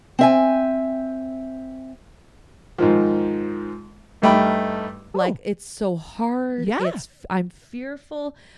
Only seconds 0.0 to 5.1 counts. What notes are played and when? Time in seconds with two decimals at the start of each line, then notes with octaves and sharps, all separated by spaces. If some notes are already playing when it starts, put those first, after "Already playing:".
0.19 C4 E5 G#5
2.78 G#2 D#3 F3
4.22 G2 G3 A3 D#4 G5 B5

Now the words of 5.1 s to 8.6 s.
like, it's so hard. Yeah. It's, I'm fearful,